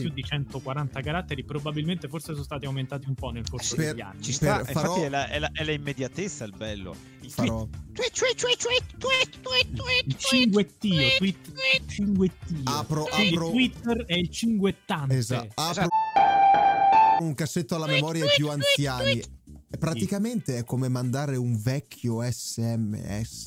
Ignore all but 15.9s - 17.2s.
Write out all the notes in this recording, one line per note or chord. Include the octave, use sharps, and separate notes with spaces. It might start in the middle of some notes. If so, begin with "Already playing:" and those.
Already playing: A5
G5
G5
A5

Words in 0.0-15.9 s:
più di 140 caratteri, probabilmente forse sono stati aumentati un po' nel corso Per- degli anni. Ci sta, Per- farò- infatti è la, è la- è la immediatezza il bello. Il Farò. tweet, tweet, tweet, tweet, tweet, tweet, tweet, il cinguettio, tweet, tweet, tweet. cinguettio. Apro- Quindi apro- Twitter è il cinguettante. Esatto. Apro Esatto.